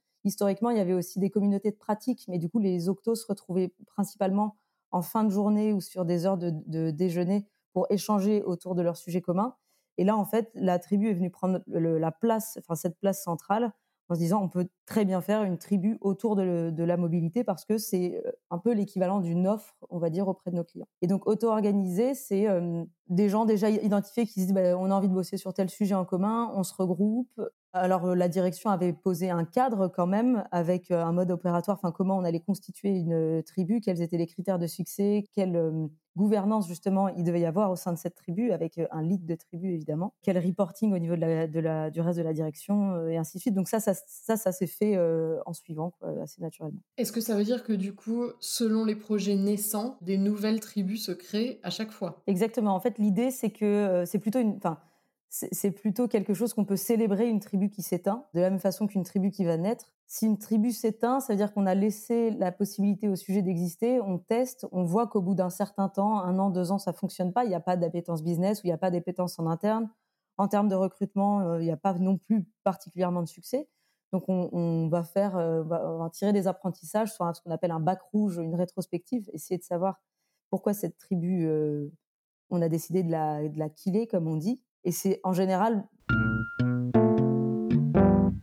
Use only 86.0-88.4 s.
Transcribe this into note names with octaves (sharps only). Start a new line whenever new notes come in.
B1 A2 F6
B2
A#2 A3 F4
C3
D3 D#3 A#3
C#2 G2 F3 G3 B3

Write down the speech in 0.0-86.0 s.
historiquement il y avait aussi des communautés de pratique, mais du coup les octos se retrouvaient principalement en fin de journée ou sur des heures de, de déjeuner pour échanger autour de leurs sujets communs. Et là en fait la tribu est venue prendre la place, enfin cette place centrale en se disant on peut très bien faire une tribu autour de, la mobilité parce que c'est euh, un peu l'équivalent d'une offre, on va dire, auprès de nos clients. Et donc auto-organisé, c'est euh, des gens déjà identifiés qui se disent bah, on a envie de bosser sur tel sujet en commun, on se regroupe, alors euh, la direction avait posé un cadre quand même avec euh, un mode opératoire, enfin comment on allait constituer une euh, tribu, quels étaient les critères de succès, quelle gouvernance justement il devait y avoir au sein de cette tribu avec un lead de tribu évidemment, quel reporting au niveau de la, de la du reste de la direction et ainsi de suite. Donc ça ça ça, ça s'est fait en suivant assez naturellement. Est-ce que ça veut dire que du coup selon les projets naissants, des nouvelles tribus se créent à chaque fois? Exactement. En fait l'idée c'est que c'est plutôt une enfin c'est plutôt quelque chose qu'on peut célébrer une tribu qui s'éteint, de la même façon qu'une tribu qui va naître. Si une tribu s'éteint, ça veut dire qu'on a laissé la possibilité au sujet d'exister, on teste, on voit qu'au bout d'un certain temps, un an, deux ans, ça fonctionne pas, il n'y a pas d'appétence business ou il n'y a pas d'appétence en interne. En termes de recrutement, euh, il n'y a pas non plus particulièrement de succès. Donc on, va faire, euh, on va tirer des apprentissages sur ce qu'on appelle un bac rouge, une rétrospective, essayer de savoir pourquoi cette tribu, euh, on a décidé de la, de la killer, comme on dit, et c'est en général